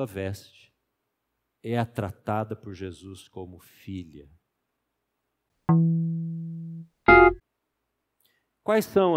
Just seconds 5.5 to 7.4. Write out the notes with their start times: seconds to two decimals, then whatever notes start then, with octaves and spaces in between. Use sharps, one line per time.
5.69 E3
7.08 F1 F4 F#4 G#4 F5